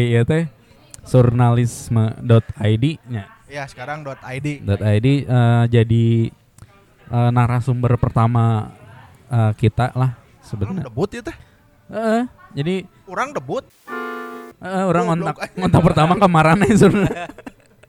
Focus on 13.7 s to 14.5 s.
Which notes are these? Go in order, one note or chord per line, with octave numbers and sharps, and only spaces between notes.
B3 F4 F#4 G#4 A4 D5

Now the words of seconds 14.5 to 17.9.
eh, orang Goblok. kontak kontak pertama kemarin sebenarnya.